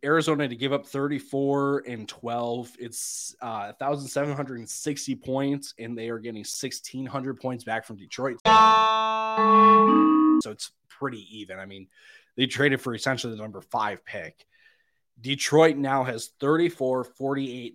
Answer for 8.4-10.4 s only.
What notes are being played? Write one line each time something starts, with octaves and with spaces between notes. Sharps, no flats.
A3
G#3 A4 C#6
B3 C#4 D#4